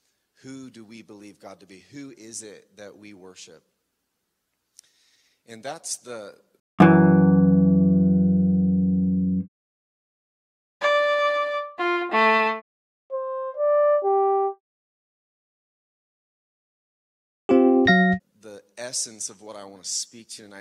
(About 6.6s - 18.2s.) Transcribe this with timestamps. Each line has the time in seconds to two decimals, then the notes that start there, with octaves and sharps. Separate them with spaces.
6.80 F#2 E3
10.81 D5
11.78 F4
12.11 A3
13.12 C5
13.57 D5
14.04 G4
17.49 C4 F4 G4
17.87 F#3 F5 A#6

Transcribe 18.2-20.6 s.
the essence of what I want to speak to tonight.